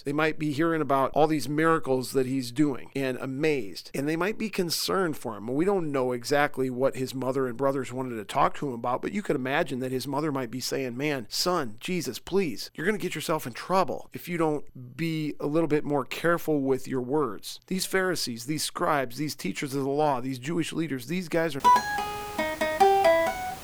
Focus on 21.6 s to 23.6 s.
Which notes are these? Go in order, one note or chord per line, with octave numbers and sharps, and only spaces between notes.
B4
G#5
G#4
D#4
D#4
G4
E4
F#5